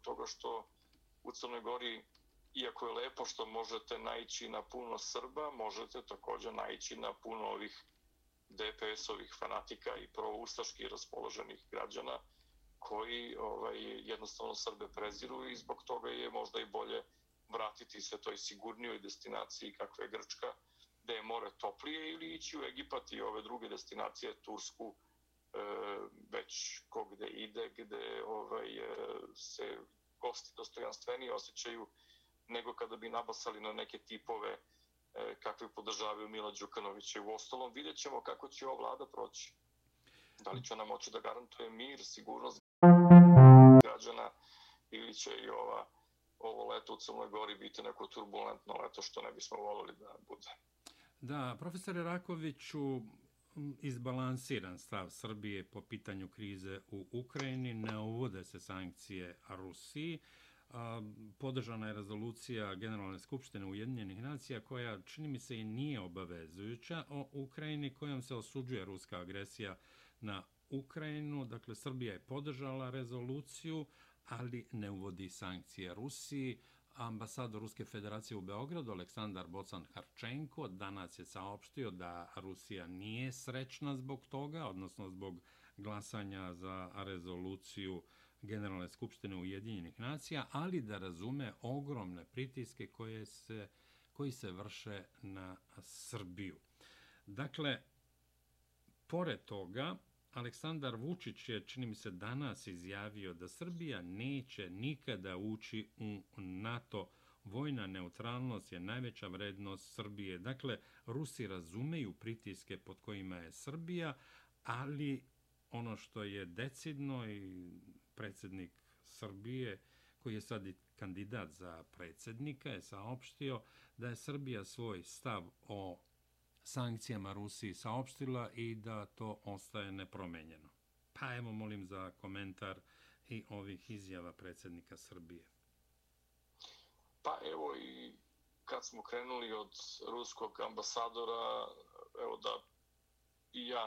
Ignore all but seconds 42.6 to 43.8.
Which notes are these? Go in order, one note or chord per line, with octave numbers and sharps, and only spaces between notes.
F3
F3
C3